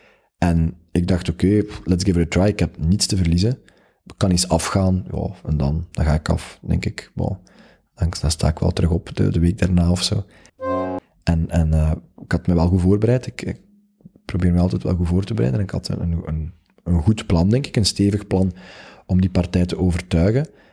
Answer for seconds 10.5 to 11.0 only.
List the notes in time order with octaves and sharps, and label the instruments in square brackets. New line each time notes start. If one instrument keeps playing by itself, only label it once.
[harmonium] F#2 C5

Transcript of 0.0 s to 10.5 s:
En ik dacht, oké, let's give it a try. Ik heb niets te verliezen. Ik kan eens afgaan. Ja, en dan, dan ga ik af, denk ik. Dan, sta ik wel terug op de, week daarna of zo.